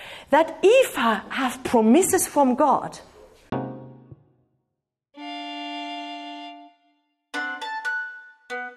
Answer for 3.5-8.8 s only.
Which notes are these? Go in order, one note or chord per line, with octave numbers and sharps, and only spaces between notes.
C3 G#3 A#3 C#4 D#4 F#4
D4 F5
C4 D4 F#5 C6
A5
F#6
B3